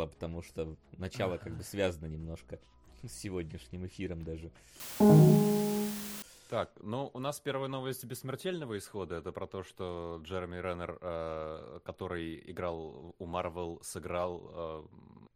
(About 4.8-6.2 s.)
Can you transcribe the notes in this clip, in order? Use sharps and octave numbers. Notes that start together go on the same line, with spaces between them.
G#3
D#3
F#3
G#3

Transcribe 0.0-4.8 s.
потому что начало как бы связано немножко с сегодняшним эфиром даже.